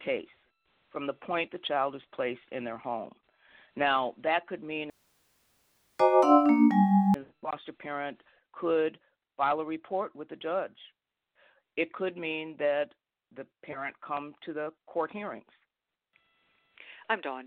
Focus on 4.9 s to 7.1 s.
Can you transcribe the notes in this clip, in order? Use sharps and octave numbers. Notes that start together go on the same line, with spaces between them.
F#4 C5 D#5 G#5 A#5 D6
D4 D5 F5 F#5 C6 E6
A#3 D4
G3 G#5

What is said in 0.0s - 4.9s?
case from the point the child is placed in their home. Now, that could mean